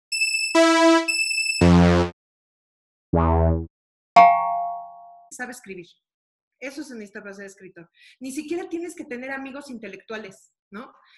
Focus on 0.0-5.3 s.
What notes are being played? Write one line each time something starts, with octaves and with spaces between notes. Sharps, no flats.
E7
E4
E7
F2
E2
F5 G5 G#5 A#5 C#6